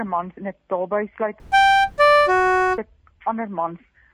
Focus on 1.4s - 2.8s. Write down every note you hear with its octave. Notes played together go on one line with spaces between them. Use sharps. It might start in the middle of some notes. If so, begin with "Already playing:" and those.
G5
D5
F#4